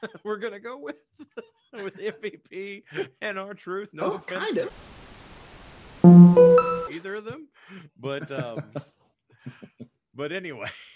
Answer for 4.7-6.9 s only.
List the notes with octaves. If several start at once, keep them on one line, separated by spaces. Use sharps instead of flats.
F3
B4
E6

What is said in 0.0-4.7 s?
we're going to go with with MVP and R-Truth. No oh, offense kind of.